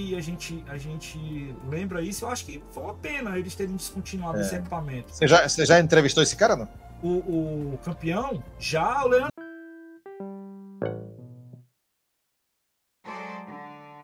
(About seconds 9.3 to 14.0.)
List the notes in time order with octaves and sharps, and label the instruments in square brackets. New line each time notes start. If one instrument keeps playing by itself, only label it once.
[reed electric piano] E4 G6
G4
G3
[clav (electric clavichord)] A1 F#5
[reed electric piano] B2
[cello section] F#3 G#3 G#4 A4 C5 D5
D3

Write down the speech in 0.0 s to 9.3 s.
E a gente, a gente lembra isso. Eu acho que foi uma pena eles terem descontinuado é. esse equipamento. Você já, você já entrevistou esse cara, não? O, o campeão, já o Leandro.